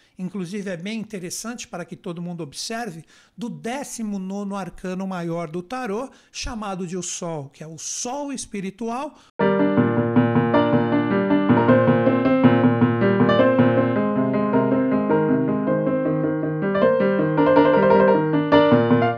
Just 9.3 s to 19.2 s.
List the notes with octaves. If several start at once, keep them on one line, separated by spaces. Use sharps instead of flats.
G3 A#4 D5
D4
A#2
A#2
A#2
A#2
D4 A#4 D5
A#2
D4
G3
D4
A#2
A#4
A#2 C5
A#2
C4
C4
A#2
A#2
A#2
G3
A#2
D5
C4 C5
A#2
C4
G#3
C3
G#3
C3 A#4
C4
G#3
D#3 A#4
C3
G#3
D#3 C5
C4
D#3
D#3
D#3
G3
D5
A#3 C5
G3
D#3
D4 A#4
C5
D4 A#4
C5
G3 A#4
C5
A#4
G3
C5
A#4
D#3
D4
D4 A#4 D5
A#2
A#2
F5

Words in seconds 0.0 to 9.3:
inclusive é bem interessante para que todo mundo observe, do 19 arcano maior do tarô, chamado de o Sol, que é o Sol espiritual,